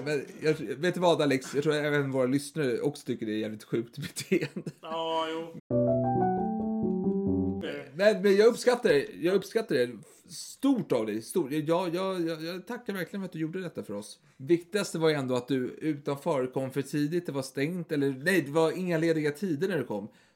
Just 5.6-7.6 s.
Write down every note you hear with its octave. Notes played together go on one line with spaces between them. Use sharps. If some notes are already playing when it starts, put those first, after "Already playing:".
B2 D5
E5
B2
G5
F#3
F#5
A3 G5
A3
F#3
G3
F#2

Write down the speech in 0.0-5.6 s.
men jag, vet du vad Alex? Jag tror även våra lyssnare också tycker det är jävligt sjukt beteende. Ja, jo.